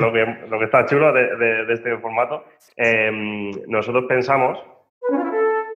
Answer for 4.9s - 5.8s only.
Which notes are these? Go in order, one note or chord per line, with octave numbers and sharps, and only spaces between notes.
B4
C#4
F4
E4
A4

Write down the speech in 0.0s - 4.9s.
lo que, lo que está chulo de, este formato, em, nosotros pensamos